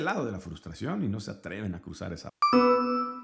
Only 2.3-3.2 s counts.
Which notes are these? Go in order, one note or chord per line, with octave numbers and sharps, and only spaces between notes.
D6
B3 E6